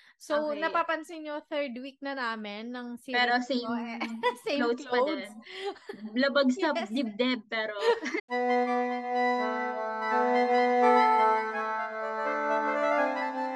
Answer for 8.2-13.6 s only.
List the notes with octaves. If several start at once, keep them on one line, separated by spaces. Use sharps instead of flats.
B3 B5
C6
B3 D6
C6
B3
B5
A3
A3
B5
B3 A5
C6
B3
B5
C6
A4 D6
B5
C6
A3 C6
B5
A3 G#5
F5
A3
D5
D5
D4 C5
E5
D4
C5
D5
E5
F5
C4 G#5
B5
A5
C4 A5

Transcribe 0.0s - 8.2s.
So, Okay. napapansin nyo, third week na namin ng series Pero ko, same, eh. Same clothes, clothes. Labag sa Yes. dibdib, pero